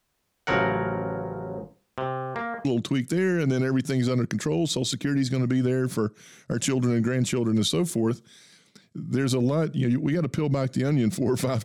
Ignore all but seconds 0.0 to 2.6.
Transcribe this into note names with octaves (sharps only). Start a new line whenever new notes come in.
A1 C#3 F3 F#3 A#4 F#5
C3
A#3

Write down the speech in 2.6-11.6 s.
little tweak there, and then everything's under control. Social Security is going to be there for our children and grandchildren and so forth. There's a lot, you know, we got to peel back the onion four or five